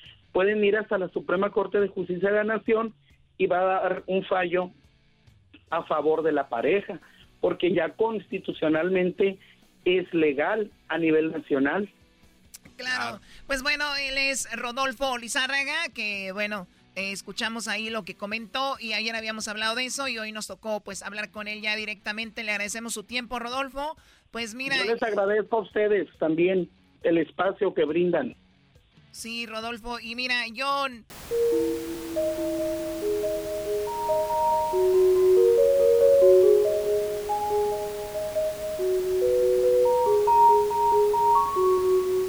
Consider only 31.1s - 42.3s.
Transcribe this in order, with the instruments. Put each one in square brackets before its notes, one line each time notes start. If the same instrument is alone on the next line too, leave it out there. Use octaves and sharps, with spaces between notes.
[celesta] A#4
E4
E4
E4
D#5
E4
D#5
E4
G#4
D#5
D#5
G#4
A#5
D#5
A#5
D#5
F#4
F#4
F#4
A#4
C#5
A#4
C#5
F#4
G#4
D#5
G#4
G#4
G#5
G#4
D#5
G#4
D#5
D#5
D#5
F#4
F#4
B4
F#4
B4
A#5
G#4
A#5
G#4
A#5
G#4
A#5
C#6
F#4
F#4
F#4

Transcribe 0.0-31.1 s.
pueden ir hasta la Suprema Corte de Justicia de la Nación y va a dar un fallo a favor de la pareja, porque ya constitucionalmente es legal a nivel nacional. Claro, pues bueno, él es Rodolfo Lizárraga, que bueno, eh, escuchamos ahí lo que comentó y ayer habíamos hablado de eso y hoy nos tocó pues hablar con él ya directamente. Le agradecemos su tiempo, Rodolfo. Pues mira... Yo les agradezco a ustedes también el espacio que brindan. Sí, Rodolfo, y mira, yo...